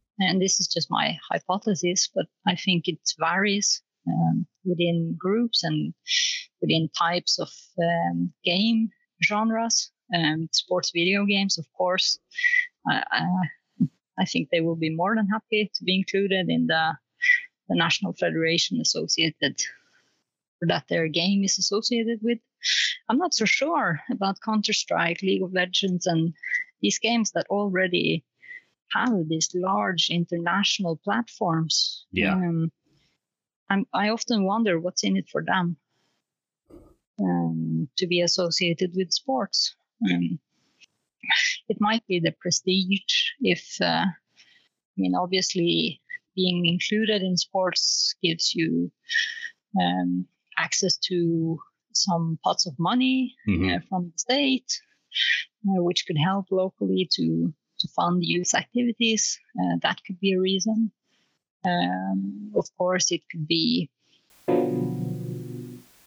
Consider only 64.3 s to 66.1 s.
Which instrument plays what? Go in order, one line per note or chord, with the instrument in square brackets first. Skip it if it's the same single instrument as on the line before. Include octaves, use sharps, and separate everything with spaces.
[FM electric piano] B2 D3 F3 F#3 B3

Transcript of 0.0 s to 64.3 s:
and this is just my hypothesis, but I think it varies um, within groups and within types of um, game genres. Um, sports video games, of course, I, I think they will be more than happy to be included in the, the national federation associated that their game is associated with. I'm not so sure about Counter Strike, League of Legends, and these games that already have these large international platforms. Yeah. Um, i often wonder what's in it for them um, to be associated with sports. Um, it might be the prestige if uh, I mean obviously being included in sports gives you um, access to some pots of money mm-hmm. uh, from the state, uh, which could help locally to to fund youth activities. Uh, that could be a reason. Um, of course, it could be